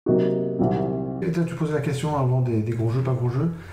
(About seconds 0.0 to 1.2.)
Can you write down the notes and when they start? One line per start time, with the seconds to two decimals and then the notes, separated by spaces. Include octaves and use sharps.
0.06 C3 F#3 A#3 D#4 F#4
0.59 C2 C3 D#3 F#3 C4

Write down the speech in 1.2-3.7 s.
Tu posais la question avant des, des gros jeux, pas gros jeux.